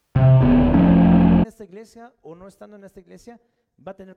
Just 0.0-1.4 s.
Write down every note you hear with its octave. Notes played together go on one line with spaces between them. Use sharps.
C3
D1 D#2 B3
E1 F3 A3 C#4